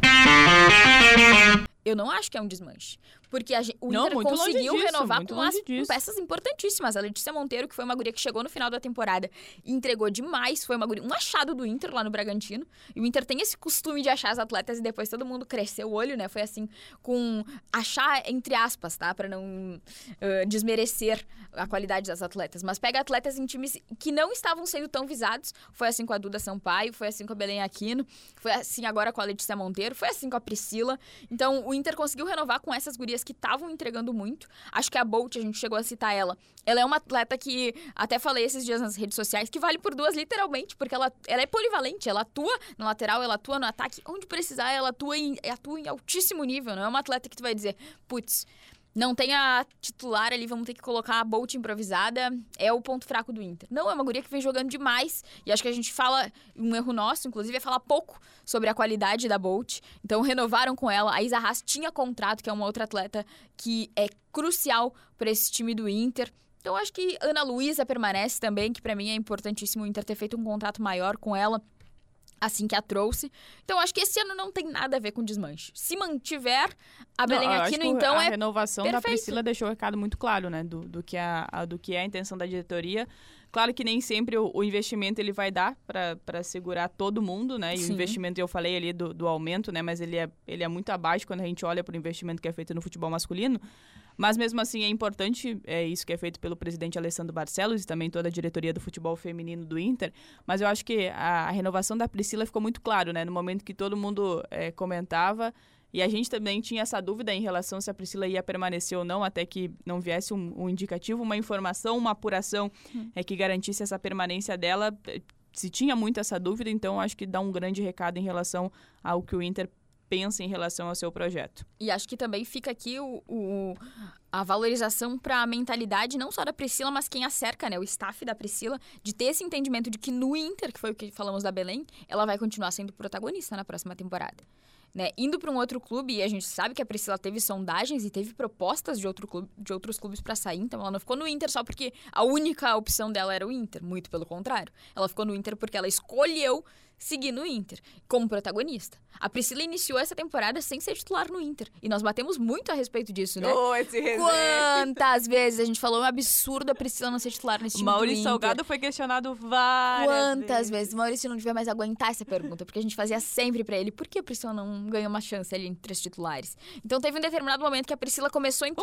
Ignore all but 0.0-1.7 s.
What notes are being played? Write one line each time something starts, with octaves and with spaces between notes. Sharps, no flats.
C4
D3
F3
G#3
C4
A#3
A#3
G#3